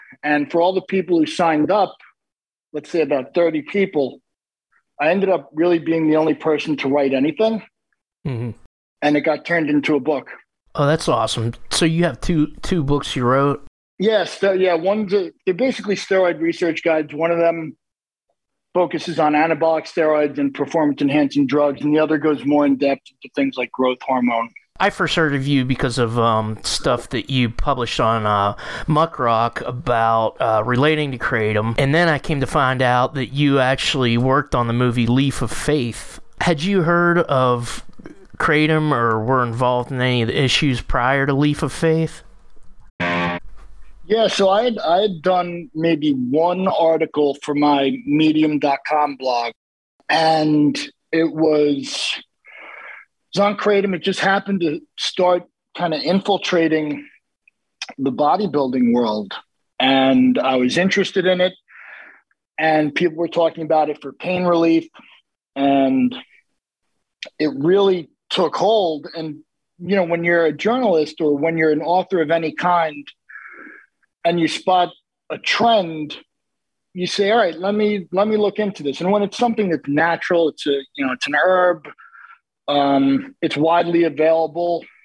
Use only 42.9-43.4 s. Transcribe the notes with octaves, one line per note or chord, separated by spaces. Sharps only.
F2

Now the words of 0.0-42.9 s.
And for all the people who signed up, let's say about 30 people, I ended up really being the only person to write anything. Mm-hmm. And it got turned into a book. Oh, that's awesome. So you have two two books you wrote? Yes. yeah. One's a, they're basically steroid research guides. One of them focuses on anabolic steroids and performance enhancing drugs, and the other goes more in depth into things like growth hormone I first heard of you because of um, stuff that you published on uh, Muckrock about uh, relating to Kratom, and then I came to find out that you actually worked on the movie Leaf of Faith. Had you heard of Kratom or were involved in any of the issues prior to Leaf of Faith?